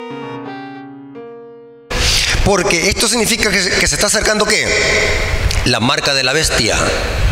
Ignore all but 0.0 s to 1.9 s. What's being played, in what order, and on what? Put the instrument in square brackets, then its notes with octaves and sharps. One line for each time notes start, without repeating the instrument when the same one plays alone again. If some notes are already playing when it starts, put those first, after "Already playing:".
Already playing: [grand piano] B3 [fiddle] A#4
[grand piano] C#3
B2
C#3
[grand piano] C#3 [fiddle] G4
[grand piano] A#3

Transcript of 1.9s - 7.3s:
Porque esto significa que, que se está acercando qué? La marca de la bestia.